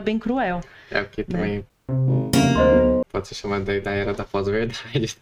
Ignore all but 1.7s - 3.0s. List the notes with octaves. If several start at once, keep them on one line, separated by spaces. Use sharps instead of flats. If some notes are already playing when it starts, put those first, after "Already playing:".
C3
G#1
F1 C#3 A#3
D2 C5 D#5 C6
B1